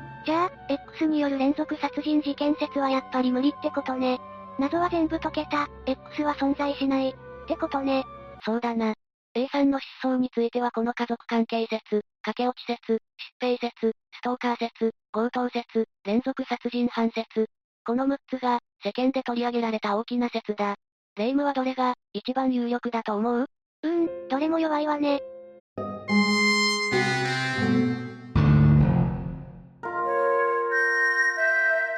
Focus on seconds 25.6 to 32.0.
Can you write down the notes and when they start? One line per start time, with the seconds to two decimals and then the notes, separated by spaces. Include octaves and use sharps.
25.78 D#5
26.09 G#3 C6
26.92 C3 B3 F#4
27.24 C4
27.57 B2 A3
28.35 D2 G#2 D3
28.80 F1 F2
29.83 F4 A#4
30.05 C#5
30.71 G6 A#6
31.36 E5 G6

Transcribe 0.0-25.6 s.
じゃあ、X による連続殺人事件説はやっぱり無理ってことね。謎は全部解けた、X は存在しない、っ てことね。そうだな。A さんの失踪についてはこの家族関係説、駆け落ち説、疾 病説、ストーカー説、強盗説、連続殺人犯説。この6つが、世間で取り上げられた大きな説だ。霊夢はどれが、一番有力だと思う？うーん、どれも弱いわね。